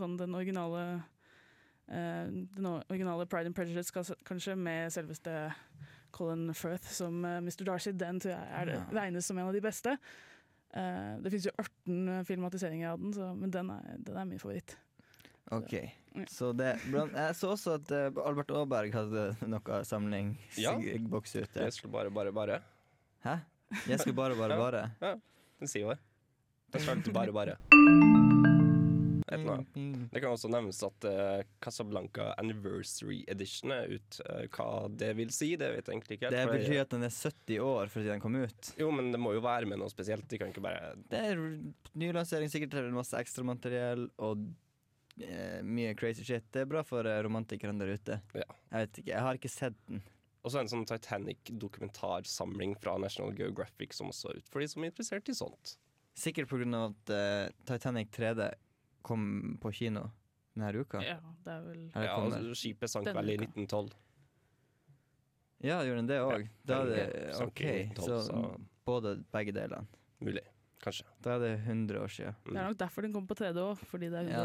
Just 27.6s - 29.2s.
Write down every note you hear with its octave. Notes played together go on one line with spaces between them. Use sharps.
D4
E3
A3
C3
D4
E3
A2